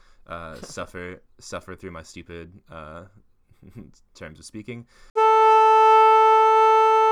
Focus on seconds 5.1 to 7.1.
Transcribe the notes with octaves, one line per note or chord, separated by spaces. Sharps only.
A4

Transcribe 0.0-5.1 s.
Uh, suffer suffer through my stupid uh, terms of speaking.